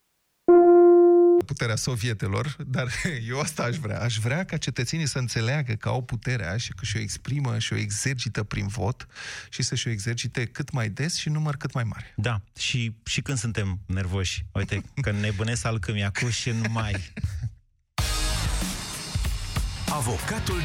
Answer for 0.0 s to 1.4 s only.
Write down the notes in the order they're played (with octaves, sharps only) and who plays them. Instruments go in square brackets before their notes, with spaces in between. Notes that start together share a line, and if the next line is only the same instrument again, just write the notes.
[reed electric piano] F4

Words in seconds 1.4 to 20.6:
puterea sovietelor, dar eu asta aș vrea. Aș vrea ca cetățenii să înțeleagă că au puterea și că și-o exprimă și-o exercită prin vot și să și-o exercite cât mai des și în număr cât mai mare. Da, și, și când suntem nervoși. Uite, că nebunesc alcămia cu și numai. Avocatul